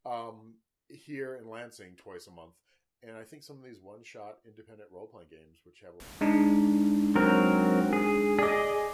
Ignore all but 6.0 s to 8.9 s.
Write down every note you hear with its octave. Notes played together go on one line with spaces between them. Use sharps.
G#3 D4 D#4
F#3 C4 A#4
G#4
G#4 D5 D#5 D6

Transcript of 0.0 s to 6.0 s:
um, here in Lansing twice a month. And I think some of these one shot independent role playing games, which have a